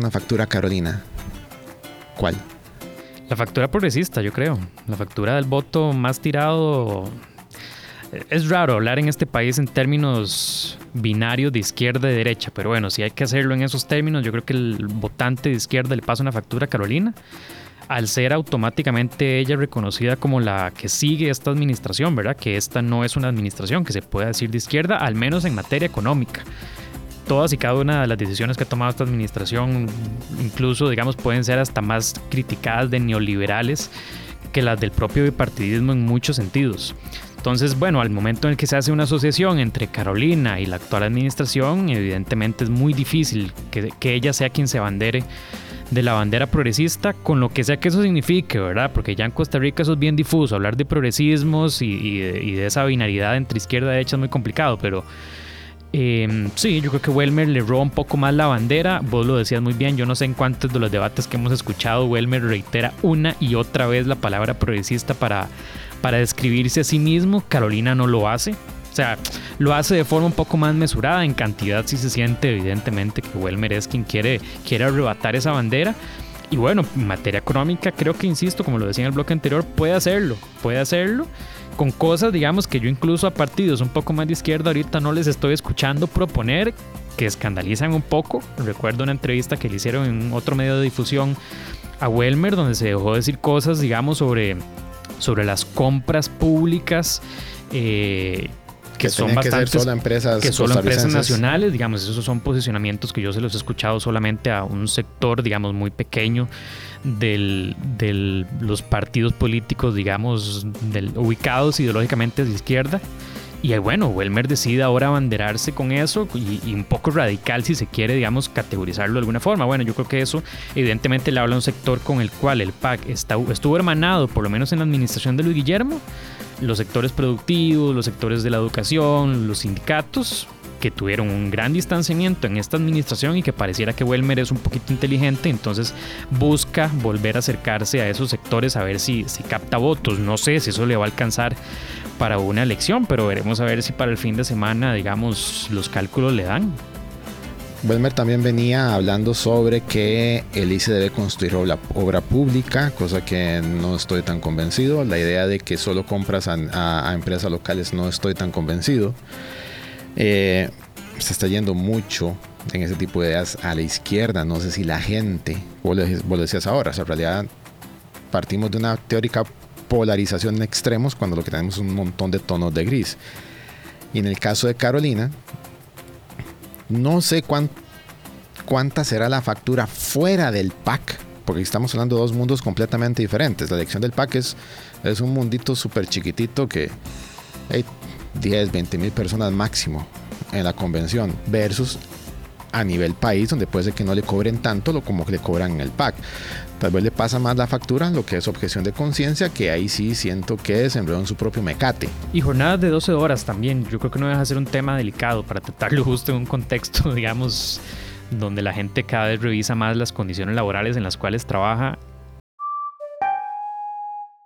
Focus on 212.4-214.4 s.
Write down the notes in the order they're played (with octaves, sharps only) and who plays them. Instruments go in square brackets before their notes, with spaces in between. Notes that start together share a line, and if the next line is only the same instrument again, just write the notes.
[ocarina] D6
D5
[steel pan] G5 [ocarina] G#5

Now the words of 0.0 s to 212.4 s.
una factura a Carolina. ¿Cuál? La factura progresista, yo creo. La factura del voto más tirado. Es raro hablar en este país en términos binarios de izquierda y derecha, pero bueno, si hay que hacerlo en esos términos, yo creo que el votante de izquierda le pasa una factura a Carolina al ser automáticamente ella reconocida como la que sigue esta administración, ¿verdad? Que esta no es una administración que se pueda decir de izquierda, al menos en materia económica todas y cada una de las decisiones que ha tomado esta administración, incluso, digamos, pueden ser hasta más criticadas de neoliberales que las del propio bipartidismo en muchos sentidos. Entonces, bueno, al momento en el que se hace una asociación entre Carolina y la actual administración, evidentemente es muy difícil que, que ella sea quien se bandere de la bandera progresista, con lo que sea que eso signifique, ¿verdad? Porque ya en Costa Rica eso es bien difuso, hablar de progresismos y, y, de, esa binaridad entre izquierda y derecha es muy complicado, pero eh, sí, yo creo que Welmer le roba un poco más la bandera. Vos lo decías muy bien. Yo no sé en cuántos de los debates que hemos escuchado, Welmer reitera una y otra vez la palabra progresista para, para describirse a sí mismo. Carolina no lo hace. O sea, lo hace de forma un poco más mesurada. En cantidad sí se siente evidentemente que Welmer es quien quiere, quiere arrebatar esa bandera. Y bueno, en materia económica, creo que, insisto, como lo decía en el bloque anterior, puede hacerlo, puede hacerlo con cosas, digamos, que yo incluso a partidos un poco más de izquierda ahorita no les estoy escuchando proponer, que escandalizan un poco. Recuerdo una entrevista que le hicieron en otro medio de difusión a Welmer, donde se dejó decir cosas, digamos, sobre, sobre las compras públicas. Eh, que, son bastantes, que solo empresas, que solo empresas nacionales, digamos, esos son posicionamientos que yo se los he escuchado solamente a un sector, digamos, muy pequeño de del, los partidos políticos, digamos, del, ubicados ideológicamente de izquierda. Y bueno, Welmer decide ahora abanderarse con eso y, un poco radical si se quiere, digamos, categorizarlo de alguna forma. Bueno, yo creo que eso evidentemente le habla a un sector con el cual el PAC está, estuvo hermanado, por lo menos en la administración de Luis Guillermo, los sectores productivos, los sectores de la educación, los sindicatos, que tuvieron un gran distanciamiento en esta administración y que pareciera que Welmer es un poquito inteligente, entonces busca volver a acercarse a esos sectores a ver si, si capta votos. No sé si eso le va a alcanzar para una elección, pero veremos a ver si para el fin de semana, digamos, los cálculos le dan. Welmer también venía hablando sobre que el ICE debe construir obra, obra, pública, cosa que no estoy tan convencido. La idea de que solo compras a, a, a empresas locales no estoy tan convencido. Eh, se está yendo mucho en ese tipo de ideas a la izquierda. No sé si la gente, vos lo, decías ahora, o sea, en realidad partimos de una teórica polarización en extremos cuando lo que tenemos es un montón de tonos de gris. Y en el caso de Carolina, no sé cuán, cuánta será la factura fuera del PAC, porque estamos hablando de dos mundos completamente diferentes. La elección del PAC es, es un mundito súper chiquitito que 10, 20 mil personas máximo en la convención, versus a nivel país, donde puede ser que no le cobren tanto lo como que le cobran en el PAC. Tal vez le pasa más la factura, lo que es objeción de conciencia, que ahí sí siento que sembró en su propio mecate. Y jornadas de 12 horas también, yo creo que no deja de ser un tema delicado para tratarlo justo en un contexto, digamos, donde la gente cada vez revisa más las condiciones laborales en las cuales trabaja